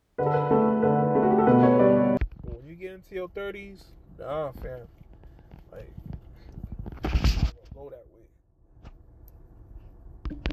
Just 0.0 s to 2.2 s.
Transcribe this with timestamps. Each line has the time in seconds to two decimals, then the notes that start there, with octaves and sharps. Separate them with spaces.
0.18 D3 B4
0.26 A4
0.33 B4
0.51 A3 A4
0.82 D3 B4
1.15 A3
1.23 F#4
1.31 G4
1.38 A4
1.47 B2 B4
1.63 C#5
1.79 G3 D5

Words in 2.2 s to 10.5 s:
But when you get into your 30s, nah, fam, like, go that way.